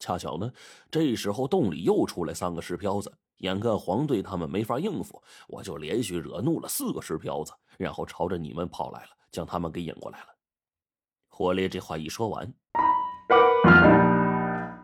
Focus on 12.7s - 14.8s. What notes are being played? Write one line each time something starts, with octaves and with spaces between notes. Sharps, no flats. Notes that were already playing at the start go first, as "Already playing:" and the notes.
A#5 B5
A#4 B4 F#5 D6
E2 F4 F6
A#1 G3 D4 D#4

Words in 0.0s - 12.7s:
恰巧呢，这时候洞里又出来三个石漂子，眼看黄队他们没法应付，我就连续惹怒了四个石漂子，然后朝着你们跑来了，将他们给引过来了。火烈这话一说完，